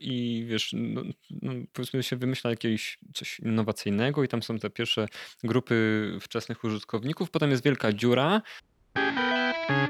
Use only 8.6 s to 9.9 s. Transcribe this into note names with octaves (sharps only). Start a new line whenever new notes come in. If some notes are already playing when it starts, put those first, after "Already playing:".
C#4 E4 G4 G#4
B3 A4 A#4 G5
E5 B5
C#3 D4 G#4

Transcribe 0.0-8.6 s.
i wiesz, no, no, powiedzmy się wymyśla jakiegoś coś innowacyjnego i tam są te pierwsze grupy wczesnych użytkowników, potem jest wielka dziura,